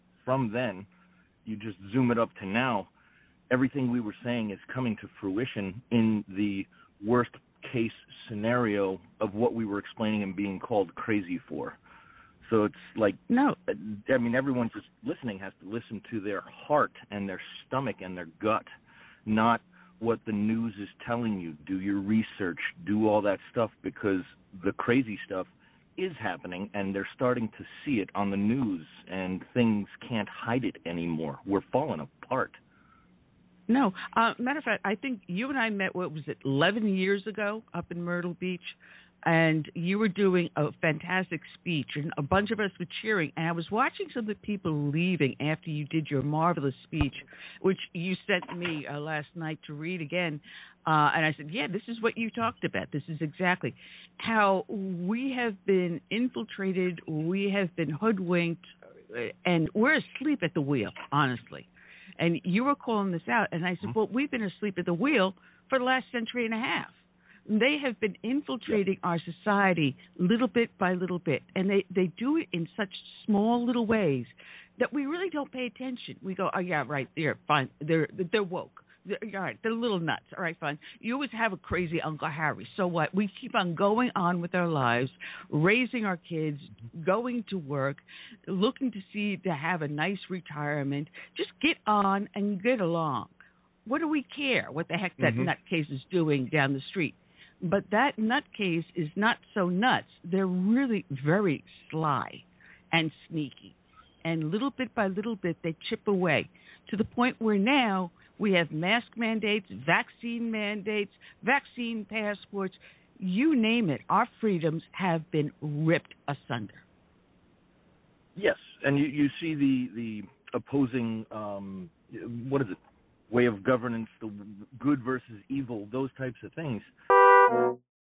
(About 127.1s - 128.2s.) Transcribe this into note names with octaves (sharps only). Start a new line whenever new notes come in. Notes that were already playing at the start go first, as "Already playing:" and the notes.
Already playing: G4 B4
B1 B2 A#3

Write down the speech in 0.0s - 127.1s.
from then, you just zoom it up to now. Everything we were saying is coming to fruition in the worst case scenario of what we were explaining and being called crazy for. So it's like No, I mean, everyone just listening has to listen to their heart and their stomach and their gut, not what the news is telling you. Do your research, do all that stuff because the crazy stuff is happening and they're starting to see it on the news and things can't hide it anymore. We're falling apart. No. Uh, matter of fact, I think you and I met. What was it? Eleven years ago, up in Myrtle Beach, and you were doing a fantastic speech, and a bunch of us were cheering. And I was watching some of the people leaving after you did your marvelous speech, which you sent me uh, last night to read again. Uh, and I said, yeah, this is what you talked about. This is exactly how we have been infiltrated. We have been hoodwinked, uh, and we're asleep at the wheel, honestly. And you were calling this out, and I said, mm-hmm. well, we've been asleep at the wheel for the last century and a half. They have been infiltrating our society little bit by little bit, and they, they do it in such small little ways that we really don't pay attention. We go, oh yeah, right, they're fine, they're they're woke, All right, they're little nuts. All right, fine. You always have a crazy Uncle Harry. So what? We keep on going on with our lives, raising our kids, going to work, looking to see to have a nice retirement. Just get on and get along. What do we care what the heck that Mhm. nutcase is doing down the street? But that nutcase is not so nuts. They're really very sly and sneaky. And little bit by little bit, they chip away to the point where now we have mask mandates, vaccine mandates, vaccine passports, you name it. Our freedoms have been ripped asunder. Yes, and you, you see the the opposing um, what is it way of governance, the good versus evil, those types of things.